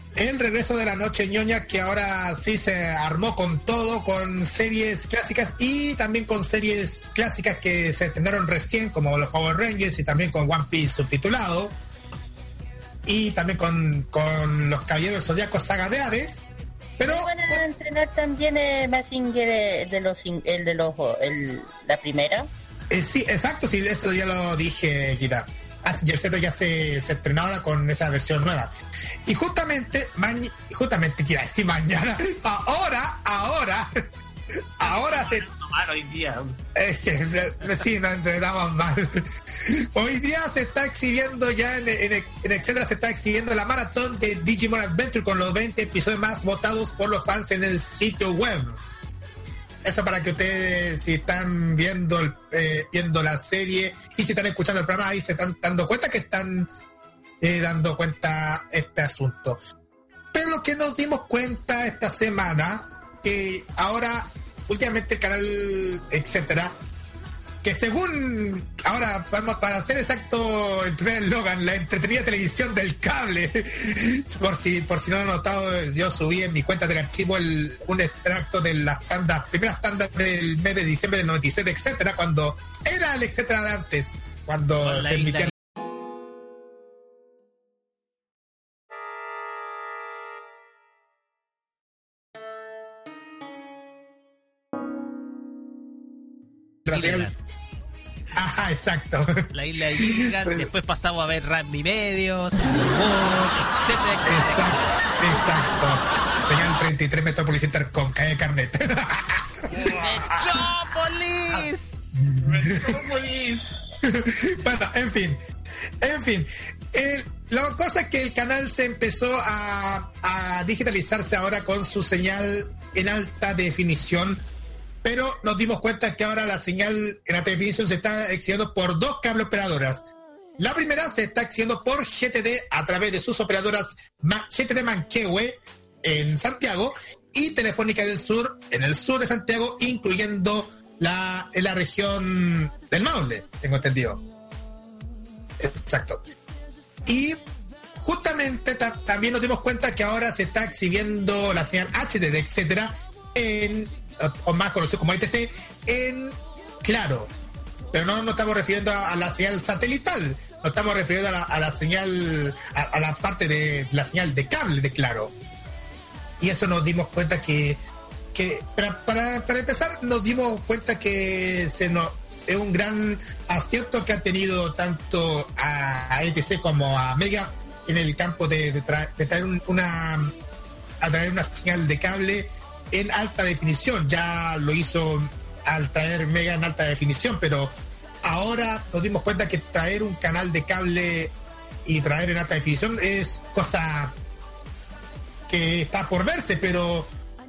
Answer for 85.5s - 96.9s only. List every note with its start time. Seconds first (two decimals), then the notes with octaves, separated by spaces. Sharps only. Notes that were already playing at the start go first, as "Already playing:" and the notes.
85.76 G#3 A#3 B3 F4
88.91 G#4 A#4 D5 E5 A5 A#5
92.35 A3
93.06 D#4
93.41 C#4
94.73 B3 C#4 D#4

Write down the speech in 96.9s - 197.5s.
Rafael. Ajá, exacto. La isla de Gilligan, después pasamos a ver Rugby Medios, etcétera, etcétera. Exacto, exacto. Señal 33 Metropolis Center con calle Carnet. ¡Metrópolis! Metrópolis. bueno, en fin. En fin. El, la cosa es que el canal se empezó a, a digitalizarse ahora con su señal en alta definición pero nos dimos cuenta que ahora la señal en alta definición se está exhibiendo por dos cable operadoras. La primera se está exhibiendo por GTD a través de sus operadoras GTD Manquehue en Santiago y Telefónica del Sur en el sur de Santiago, incluyendo la, en la región del Maule, tengo entendido. Exacto. Y justamente también nos dimos cuenta que ahora se está exhibiendo la señal HDD, etcétera, en o más conocido como ITC, en Claro. Pero no nos estamos refiriendo a, la señal satelital, nos estamos refiriendo a la, señal, a, la parte de la señal de cable de Claro. Y eso nos dimos cuenta que, que para, empezar, nos dimos cuenta que se nos, es un gran acierto que ha tenido tanto a, ITC como a Mega en el campo de, traer una a traer una señal de cable en alta definición. Ya lo hizo al traer Mega en alta definición, pero ahora nos dimos cuenta que traer un canal de cable y traer en alta definición es cosa que está por verse, pero